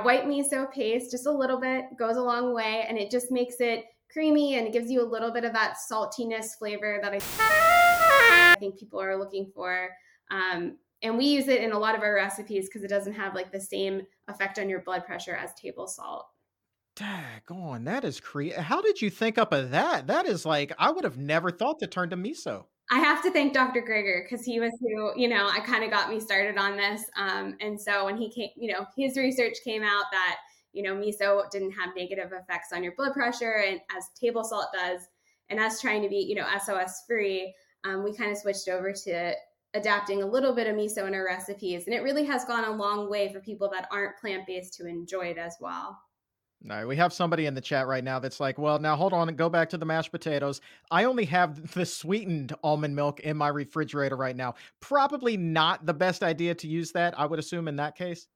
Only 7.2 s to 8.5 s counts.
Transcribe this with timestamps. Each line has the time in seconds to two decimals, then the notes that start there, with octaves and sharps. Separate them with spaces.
7.39 A4
7.50 D#5
7.60 E5
7.70 F5
8.00 E5
8.10 C#5
8.20 A#4
8.30 F4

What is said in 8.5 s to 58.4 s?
think people are looking for. Um, and we use it in a lot of our recipes because it doesn't have like the same effect on your blood pressure as table salt. Daggone, that is creative. How did you think up of that? That is like I would have never thought to turn to miso. I have to thank Dr. Greger because he was who, you know, I kind of got me started on this. Um, and so when he came, you know, his research came out that, you know, miso didn't have negative effects on your blood pressure and as table salt does, and us trying to be, you know, SOS free, um, we kind of switched over to adapting a little bit of miso in our recipes. And it really has gone a long way for people that aren't plant based to enjoy it as well. All right, we have somebody in the chat right now that's like, well, now hold on and go back to the mashed potatoes. I only have the sweetened almond milk in my refrigerator right now. Probably not the best idea to use that, I would assume, in that case.